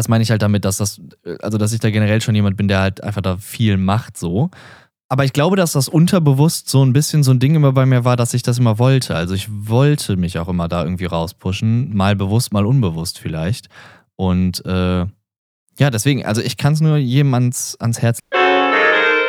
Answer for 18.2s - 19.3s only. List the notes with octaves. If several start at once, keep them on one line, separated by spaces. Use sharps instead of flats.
C#3 C#4 F#4 A4 C5 C#5
F#3 G#3 A#3 D#4 A4
D#4 A4 A#4 C5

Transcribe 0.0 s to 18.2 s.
das meine ich halt damit, dass das, also dass ich da generell schon jemand bin, der halt einfach da viel macht so. Aber ich glaube, dass das unterbewusst so ein bisschen so ein Ding immer bei mir war, dass ich das immer wollte. Also ich wollte mich auch immer da irgendwie rauspushen, mal bewusst, mal unbewusst vielleicht. Und äh, ja, deswegen, also ich kann es nur jedem ans, ans Herz